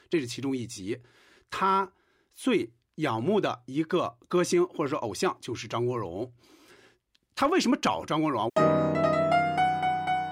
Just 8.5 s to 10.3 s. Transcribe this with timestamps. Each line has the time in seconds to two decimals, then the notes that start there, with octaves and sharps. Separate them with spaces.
8.56 F#2 D#3 G3 B3 D#5
8.95 E5
9.04 D#5
9.13 E5
9.32 F5
9.58 F#5
9.82 F#5
10.07 F#5